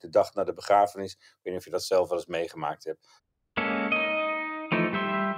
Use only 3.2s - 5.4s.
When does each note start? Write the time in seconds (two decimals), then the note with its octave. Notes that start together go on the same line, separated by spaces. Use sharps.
3.57 G#3 A#3 C#4 A4
3.92 D#4 D#5
4.72 E3 F3 A3 D#4
4.93 G3 G4 E5 C6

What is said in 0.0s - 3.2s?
De dag na de begrafenis. Ik weet niet of je dat zelf wel eens meegemaakt hebt.